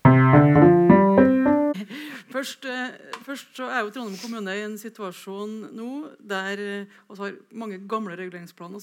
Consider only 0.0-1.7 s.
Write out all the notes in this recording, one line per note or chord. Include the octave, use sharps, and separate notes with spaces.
C3
D3
D3
F3
G3
C4
D4